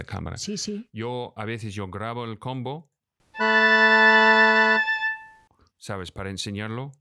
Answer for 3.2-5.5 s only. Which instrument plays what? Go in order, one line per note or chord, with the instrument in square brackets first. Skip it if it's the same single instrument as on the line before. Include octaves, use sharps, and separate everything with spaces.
[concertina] A3 B5 F#6 [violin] A5 A6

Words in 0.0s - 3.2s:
de cámara. Sí, sí. Yo a veces yo grabo el combo,